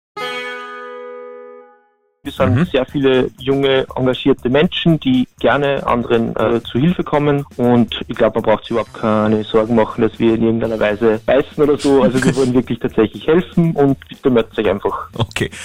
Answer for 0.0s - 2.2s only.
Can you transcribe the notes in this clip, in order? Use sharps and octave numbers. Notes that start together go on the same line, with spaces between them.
B3 G#4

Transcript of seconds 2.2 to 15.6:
Wir sind sehr viele junge, engagierte Menschen, die gerne anderen äh, zu Hilfe kommen. Und ich glaube, man braucht sich überhaupt keine Sorgen machen, dass wir in irgendeiner Weise beißen oder so. Also wir wollen wirklich tatsächlich helfen und bitte meldet euch einfach. Okay.